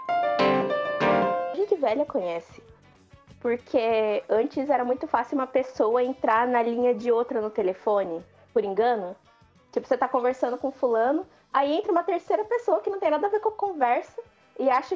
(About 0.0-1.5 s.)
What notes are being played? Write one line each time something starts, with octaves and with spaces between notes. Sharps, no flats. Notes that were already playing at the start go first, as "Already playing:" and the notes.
Already playing: C6
F5
D5
D3 G3 C4 C5
D5
D5
D#2 D3 G3 A#3 C5
F5
C5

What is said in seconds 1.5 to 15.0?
gente velha conhece. Porque antes era muito fácil uma pessoa entrar na linha de outra no telefone, por engano. Tipo, você tá conversando com fulano, aí entra uma terceira pessoa que não tem nada a ver com a conversa e acha